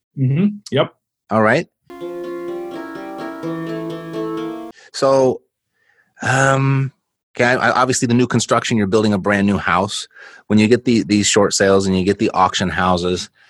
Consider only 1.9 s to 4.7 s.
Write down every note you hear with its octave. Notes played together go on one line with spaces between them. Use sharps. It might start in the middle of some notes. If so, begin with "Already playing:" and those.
Already playing: C#4 F4
F3
C#4 F4
G3
C#4 E4 A#4
G3
C#4 E4 A#4
E3
A3 E4
E3
A3 E4
A#3